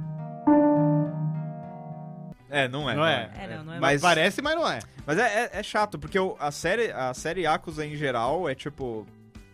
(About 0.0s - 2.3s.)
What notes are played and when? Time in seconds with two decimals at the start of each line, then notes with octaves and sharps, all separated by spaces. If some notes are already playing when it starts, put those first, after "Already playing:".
Already playing: D#3 F#3
0.18 A#3
0.47 F#3 D4
0.76 D#3
1.05 D#3
1.34 A#3
1.63 F#3
1.92 D#3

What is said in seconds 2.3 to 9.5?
É, não é. Não é. É, não, não é Mas, Parece, mas não é. mas é, é- é chato, porque a série, a série Yakuza em geral é tipo.